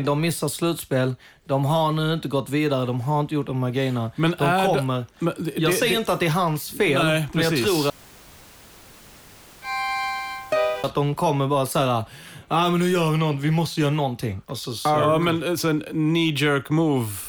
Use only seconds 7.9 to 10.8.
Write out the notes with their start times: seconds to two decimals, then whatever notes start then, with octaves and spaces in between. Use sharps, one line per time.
9.64 G5 C6
10.52 G4 B4 D#5